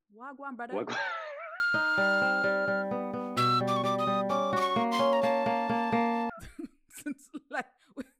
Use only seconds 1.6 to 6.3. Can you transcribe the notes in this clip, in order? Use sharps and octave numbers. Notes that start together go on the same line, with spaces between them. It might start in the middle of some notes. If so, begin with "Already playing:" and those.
Already playing: F6
D#4
G3
C4
G3
G3
B3
B3
B2 E6
G3
D6
C#6
G3 D6
D#6
G3
C#4 D6
F#4 D6
C#6
A#3
C6
C#4
A#5
A#3 A5
A#3
A#3
A#3